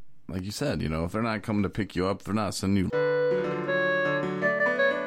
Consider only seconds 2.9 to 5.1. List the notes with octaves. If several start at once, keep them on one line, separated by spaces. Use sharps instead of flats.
D3 B4
F#3
F3
D3
F3
F#3 C#5
D3
F#3
A3 D5
D5
B3
C#5
D4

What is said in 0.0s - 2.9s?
like you said, you know, if they're not coming to pick you up, they're not sending you